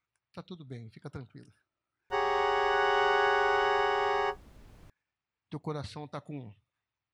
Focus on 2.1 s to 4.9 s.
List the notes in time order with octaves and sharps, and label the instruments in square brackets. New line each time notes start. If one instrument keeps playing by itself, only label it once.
[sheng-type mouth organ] G4 G#4 C#5 F#5 A#5 F#6